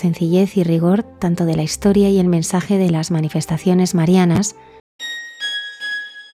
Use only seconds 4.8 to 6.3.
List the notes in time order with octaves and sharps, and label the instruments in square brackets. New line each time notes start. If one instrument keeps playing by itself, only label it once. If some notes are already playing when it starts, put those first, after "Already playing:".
[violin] A#6
G#6
G#6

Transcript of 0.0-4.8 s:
sencillez y rigor tanto de la historia y el mensaje de las manifestaciones marianas